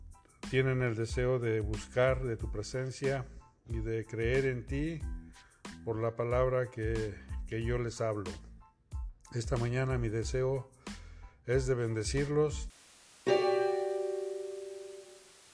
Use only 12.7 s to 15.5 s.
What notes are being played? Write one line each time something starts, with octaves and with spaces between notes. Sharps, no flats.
F#4 G4 D5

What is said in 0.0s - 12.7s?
tienen el deseo de buscar de tu presencia, y de creer en ti por la palabra que, yo les hablo. Esta mañana mi deseo es de bendecirlos,